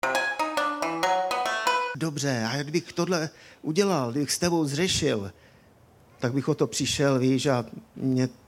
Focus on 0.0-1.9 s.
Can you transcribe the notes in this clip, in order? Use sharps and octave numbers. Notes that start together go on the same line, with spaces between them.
C3
G#5
D#4
D4
E3
F#3
B3
A3
B4